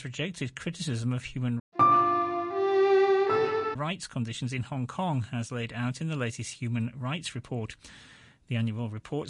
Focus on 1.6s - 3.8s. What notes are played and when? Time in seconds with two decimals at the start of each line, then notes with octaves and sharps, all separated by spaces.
1.78 F4 D6
2.55 G4
3.29 A4 E6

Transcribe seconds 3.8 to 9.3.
rights conditions in Hong Kong, as laid out in the latest Human Rights Report. The annual report